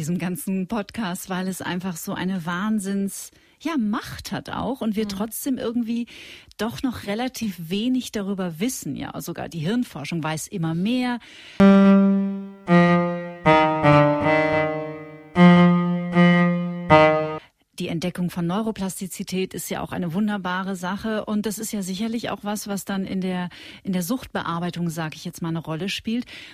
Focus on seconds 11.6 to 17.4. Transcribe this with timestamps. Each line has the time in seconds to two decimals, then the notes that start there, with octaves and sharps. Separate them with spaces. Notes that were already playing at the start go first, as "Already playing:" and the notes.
Already playing: G3
12.68 F3
13.45 D#3
13.83 D3
14.22 D#3
15.36 F3
16.13 F3
16.90 D#3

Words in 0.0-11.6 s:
diesem ganzen Podcast, weil es einfach so eine Wahnsinns, ja, Macht hat auch und wir mhm. trotzdem irgendwie doch noch relativ wenig darüber wissen. Ja, sogar die Hirnforschung weiß immer mehr.